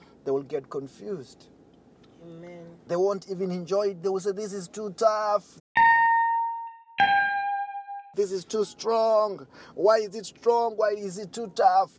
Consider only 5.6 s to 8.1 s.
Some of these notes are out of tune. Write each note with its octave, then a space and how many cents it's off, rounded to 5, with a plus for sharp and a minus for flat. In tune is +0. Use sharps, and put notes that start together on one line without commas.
A#5 -20
G5 +40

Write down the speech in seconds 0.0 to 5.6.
they will get confused. Amen. They won't even enjoy it. They will say, This is too tough.